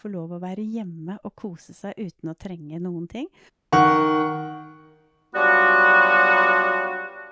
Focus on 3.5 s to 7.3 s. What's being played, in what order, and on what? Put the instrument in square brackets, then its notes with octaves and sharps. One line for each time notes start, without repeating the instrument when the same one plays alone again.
[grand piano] D#3 F#5 C#6
[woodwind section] F#3 G3 B3 D4 F4 F#4